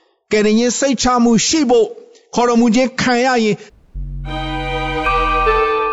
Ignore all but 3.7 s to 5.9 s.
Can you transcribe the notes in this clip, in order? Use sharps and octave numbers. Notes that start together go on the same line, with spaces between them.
F#1
D#4 B4 G5
F1 D6 G6 D#7
A4